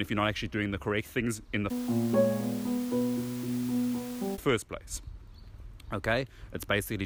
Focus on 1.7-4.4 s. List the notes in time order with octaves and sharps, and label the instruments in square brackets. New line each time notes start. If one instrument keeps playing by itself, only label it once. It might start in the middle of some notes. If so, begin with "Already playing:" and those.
Already playing: [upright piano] B3
A#2
G#3 C#5
B3
B3
B2 B4
B2
B2
B3
B3
G3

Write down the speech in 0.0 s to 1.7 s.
if you're not actually doing the correct things in the